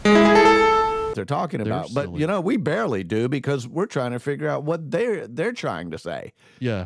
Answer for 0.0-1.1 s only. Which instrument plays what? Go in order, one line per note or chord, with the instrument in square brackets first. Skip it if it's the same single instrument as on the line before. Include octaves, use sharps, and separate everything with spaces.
[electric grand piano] G#3
E4
G#4
A4
A4